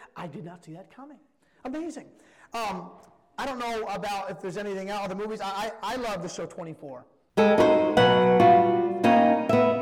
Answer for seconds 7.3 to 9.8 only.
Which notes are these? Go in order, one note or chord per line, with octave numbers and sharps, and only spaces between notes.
G3 G#3 A4
D#4 F#4 B4 C5
B2 F#3 B4 F#5
G3 F4 F#4
G3 A#3 C#4 D#4
B3 E5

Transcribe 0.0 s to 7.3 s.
I did not see that coming. Amazing. Um, I don't know about if there's anything else, the movies. I, I, I love the show 24.